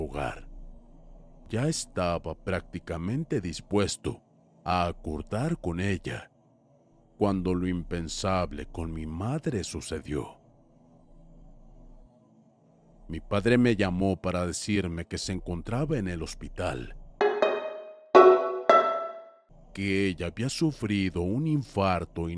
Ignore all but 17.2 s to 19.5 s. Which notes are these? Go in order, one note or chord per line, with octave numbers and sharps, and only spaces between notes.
G#4
D#5
F#4 B4 E5
E5